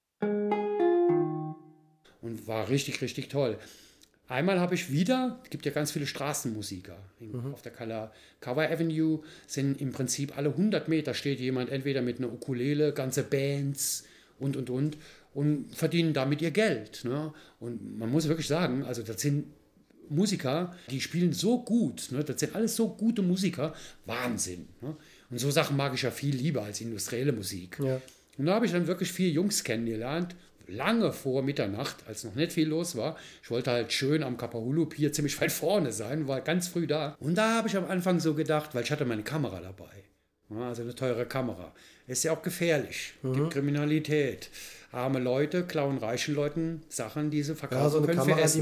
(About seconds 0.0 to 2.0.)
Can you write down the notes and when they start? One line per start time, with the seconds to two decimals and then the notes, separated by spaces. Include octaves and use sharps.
0.22 G#3
0.51 G#4
0.80 F4
1.09 D#3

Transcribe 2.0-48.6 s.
und war richtig, richtig toll. Einmal habe ich wieder, es gibt ja ganz viele Straßenmusiker. Mhm. Auf der Kalakawa Avenue sind im Prinzip alle 100 Meter steht jemand entweder mit einer Ukulele, ganze Bands und, und, und und verdienen damit ihr Geld. Ne? Und man muss wirklich sagen, also das sind Musiker, die spielen so gut, ne? das sind alles so gute Musiker, Wahnsinn. Ne? Und so Sachen mag ich ja viel lieber als industrielle Musik. Ja. Und da habe ich dann wirklich vier Jungs kennengelernt, lange vor Mitternacht, als noch nicht viel los war. Ich wollte halt schön am Kapahulu Pier ziemlich weit vorne sein, war ganz früh da. Und da habe ich am Anfang so gedacht, weil ich hatte meine Kamera dabei. Also eine teure Kamera. Ist ja auch gefährlich. Mhm. Gibt Kriminalität. Arme Leute klauen reichen Leuten Sachen, die sie verkaufen ja, so eine können Kamera, die